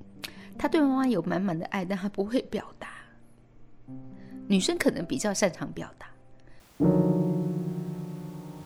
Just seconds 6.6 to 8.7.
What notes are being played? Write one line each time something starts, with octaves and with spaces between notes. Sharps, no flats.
D3 D#3 F3 F#3